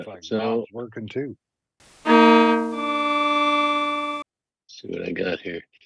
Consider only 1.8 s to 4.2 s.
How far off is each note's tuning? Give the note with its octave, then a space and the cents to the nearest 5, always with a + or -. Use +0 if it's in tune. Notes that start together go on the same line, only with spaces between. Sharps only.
A#3 -20 D#4 +20
D4 +10 D6 -20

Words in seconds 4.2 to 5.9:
see what I got here.